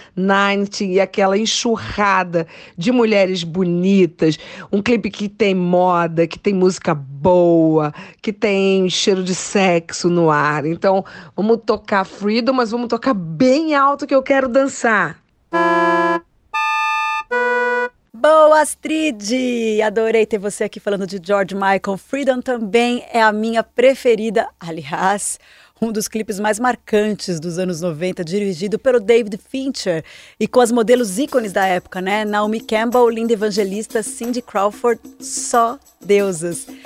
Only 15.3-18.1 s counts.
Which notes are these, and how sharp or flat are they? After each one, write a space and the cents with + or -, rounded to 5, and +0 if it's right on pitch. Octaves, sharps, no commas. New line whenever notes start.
F3 +25 E4 +35
A5 +0 D#6 -45
A#3 +20 B4 -10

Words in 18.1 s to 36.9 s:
Boa, Astrid! Adorei ter você aqui falando de George Michael. Freedom também é a minha preferida. Aliás, um dos clipes mais marcantes dos anos 90, dirigido pelo David Fincher e com as modelos ícones da época, né? Naomi Campbell, Linda Evangelista, Cindy Crawford, só deusas.